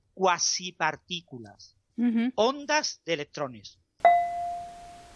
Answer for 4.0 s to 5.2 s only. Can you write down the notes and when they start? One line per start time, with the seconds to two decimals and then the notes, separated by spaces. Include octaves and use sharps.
4.05 F5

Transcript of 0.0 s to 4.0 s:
cuasipartículas, ondas de electrones.